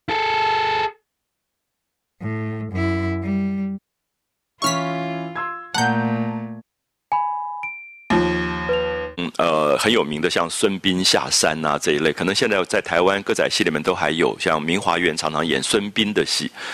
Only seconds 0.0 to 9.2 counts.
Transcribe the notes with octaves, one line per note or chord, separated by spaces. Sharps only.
G#4 A4
A2
F#2 E4
G3
E3 C#4 E4 F4 C#6 F6 B6
C6 E6 G#6
A#2 A3 F#5 A5 A#5 G6
G#5 B5
D7
D#2 F3
B4 F7